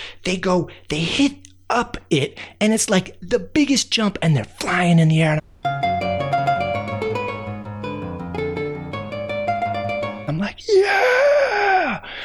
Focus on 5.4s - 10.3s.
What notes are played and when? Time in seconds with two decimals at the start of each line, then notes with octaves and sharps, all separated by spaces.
5.65 C#3 F5
5.83 F#2 F5
6.01 F#2 D5
6.19 C#3 C#5
6.33 F5
6.38 C#3
6.47 F5
6.56 F#2 D5
6.74 G#2 C#5
6.88 G#2 C#5
7.02 A4
7.10 G#2 B4
7.28 G#2 C#5
7.47 G#2
7.65 G#2
7.83 D3 B4
8.02 F2
8.19 F2
8.34 G#4
8.38 D3 A4
8.56 D3 A4
8.75 F2
8.93 G#2 C#5
9.11 G#2 D5
9.29 G#2 D5
9.47 G#2 F5
9.62 G#2 F5
9.74 D5
9.84 G#2 D5
10.02 G#2 C#5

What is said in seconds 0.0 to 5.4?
They go, they hit up it, and it's like the biggest jump, and they're flying in the air, and